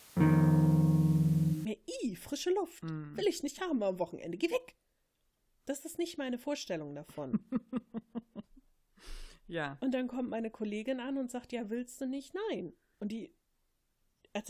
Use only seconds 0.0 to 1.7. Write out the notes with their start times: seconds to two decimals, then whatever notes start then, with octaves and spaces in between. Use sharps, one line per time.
0.17 F2 D#3